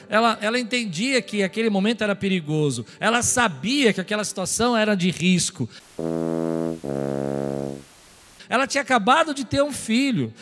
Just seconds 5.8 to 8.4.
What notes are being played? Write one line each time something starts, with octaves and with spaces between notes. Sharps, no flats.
E2
C#2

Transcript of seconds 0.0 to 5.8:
Ela, ela entendia que aquele momento era perigoso. Ela sabia que aquela situação era de risco.